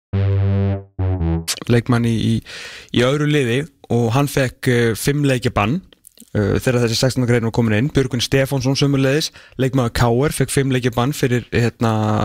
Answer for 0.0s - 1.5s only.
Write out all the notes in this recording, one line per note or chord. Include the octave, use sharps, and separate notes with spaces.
G2
F#2
E2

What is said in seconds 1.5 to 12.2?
leikmann í, í, í öðru liði og hann fekk uh, fimm leikja bann uh, þegar þessi 16. grein var komin inn Björgun Stefánsson sömulegis leikmaður Káer fekk fimm leikja bann fyrir hérna,